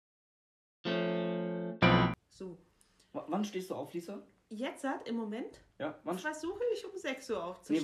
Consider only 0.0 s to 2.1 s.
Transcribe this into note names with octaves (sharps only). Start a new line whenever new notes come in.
F3 A3 C#4
B1 A2 F3 C4 B4 D7